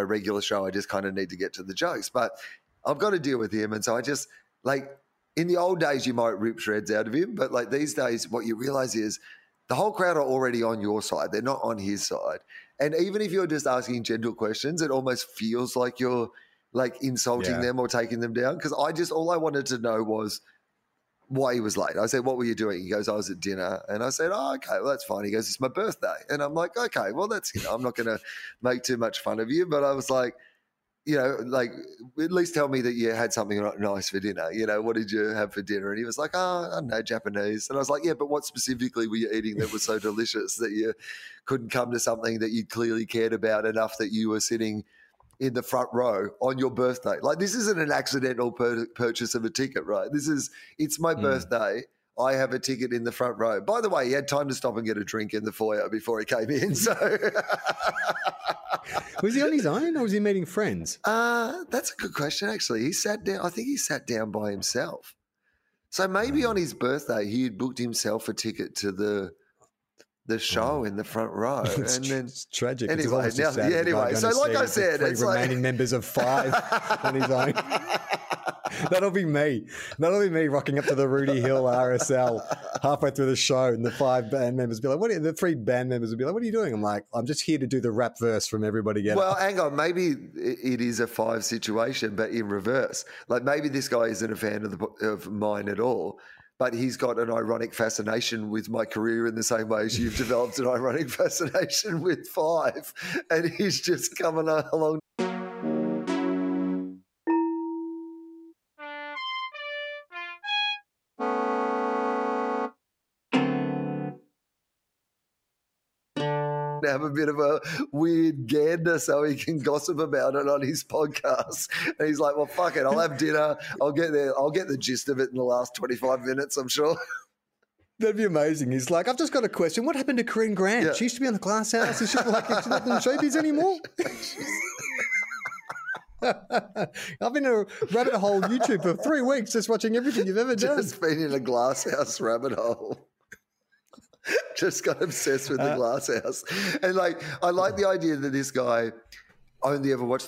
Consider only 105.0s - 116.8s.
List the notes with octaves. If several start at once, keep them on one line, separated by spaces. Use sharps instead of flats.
F#3 A#3
D#2
F#2 F#3 E4
E4 A#5
D4
C6
D5
F4
G#5
A3 B3 C#4
D3 F#3 A3 B3 C4 A#4
D3 D4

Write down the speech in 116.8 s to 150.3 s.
to have a bit of a weird gander so he can gossip about it on his podcast. And he's like, well, fuck it. I'll have dinner. I'll get there. I'll get the gist of it in the last 25 minutes, I'm sure. That'd be amazing. He's like, I've just got a question. What happened to Corinne Grant? Yeah. She used to be on the Glass House. Is she like she's not in the showbiz anymore? I've been in a rabbit hole YouTube for three weeks just watching everything you've ever done. just been in a glass house rabbit hole. just got obsessed with the glass house. And like I like the idea that this guy only ever watched